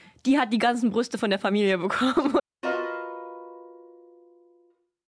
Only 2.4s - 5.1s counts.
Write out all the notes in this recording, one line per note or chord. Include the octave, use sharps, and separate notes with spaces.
F4 F#4 A#4 B4 D#5 F5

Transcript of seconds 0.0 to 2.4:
die hat die ganzen Brüste von der Familie bekommen.